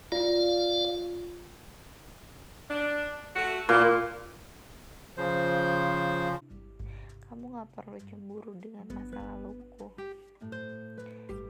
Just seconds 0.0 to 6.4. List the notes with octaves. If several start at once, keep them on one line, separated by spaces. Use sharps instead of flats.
F4 D5 F5
D4
A3 F#4
A#2 E4 F4
C#3 F3 C5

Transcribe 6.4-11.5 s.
Kamu gak perlu cemburu dengan masa laluku.